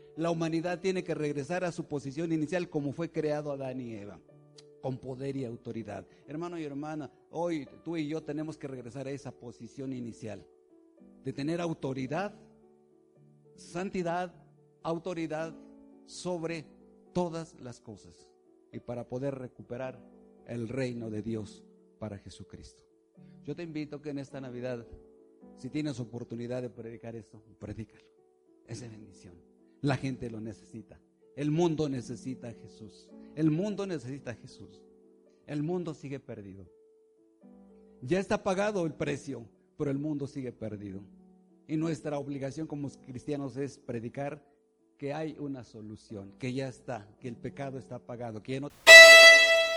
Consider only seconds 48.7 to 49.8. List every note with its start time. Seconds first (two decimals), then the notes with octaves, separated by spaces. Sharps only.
48.87 E5